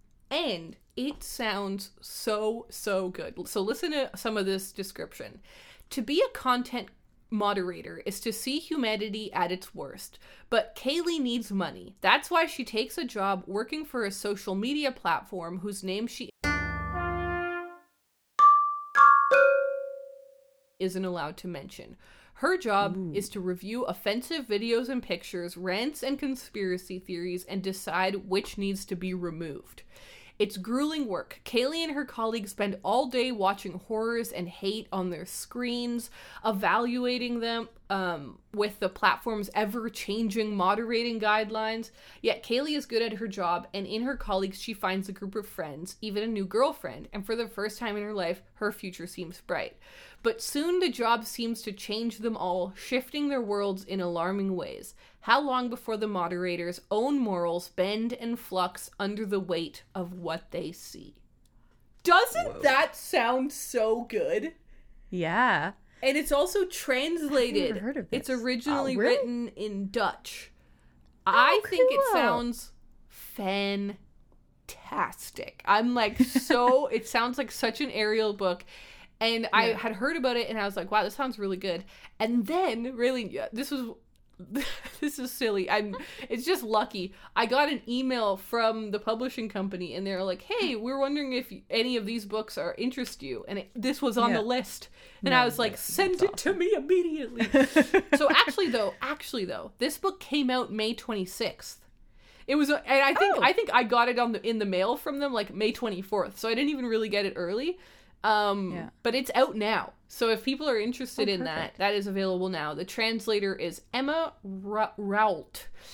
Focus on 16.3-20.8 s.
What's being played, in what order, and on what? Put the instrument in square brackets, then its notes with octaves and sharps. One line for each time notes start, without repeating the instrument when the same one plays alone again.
[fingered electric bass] C#2 F#2 E3 [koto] D4
[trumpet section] F4
[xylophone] D6
C#6 D6 F6 G#6
C5 C#5 F6 F#6 D#7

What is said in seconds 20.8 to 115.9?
isn't allowed to mention. Her job is to review offensive videos and pictures, rants and conspiracy theories, and decide which needs to be removed. It's grueling work. Kaylee and her colleagues spend all day watching horrors and hate on their screens, evaluating them um, with the platform's ever changing moderating guidelines. Yet Kaylee is good at her job, and in her colleagues, she finds a group of friends, even a new girlfriend, and for the first time in her life, her future seems bright. But soon the job seems to change them all, shifting their worlds in alarming ways. How long before the moderators' own morals bend and flux under the weight of what they see? Doesn't that sound so good? yeah. And it's also translated. heard of It's uh, originally Oh, really? written in Dutch. Oh, I think it sounds fantastic. I'm like so it sounds like such an aerial book. And I had heard about it and I was like, wow, this sounds really good. And then really yeah, this was this is silly. I'm it's just lucky. I got an email from the publishing company and they're like, "Hey, we're wondering if any of these books are interest you." And it, this was on Yeah. the list. And I was like, "Send it to me immediately." so actually though, actually though, this book came out May 26th. It was, and I think Oh. I think I got it on the in the mail from them like May 24th. So I didn't even really get it early. Um, Yeah. but it's out now. So if people are interested Oh, in that, that is available now. The translator is Emma Ra- Rault.